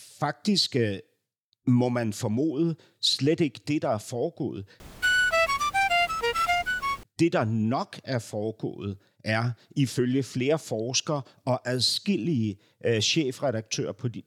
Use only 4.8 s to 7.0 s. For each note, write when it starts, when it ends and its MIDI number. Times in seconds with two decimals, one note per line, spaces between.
5.03 5.31 90
5.32 5.47 76
5.48 5.58 85
5.60 5.69 86
5.74 5.87 79
5.90 6.07 77
6.08 6.20 88
6.22 6.33 70
6.34 6.47 88
6.48 6.61 77
6.66 6.80 90
6.82 6.93 85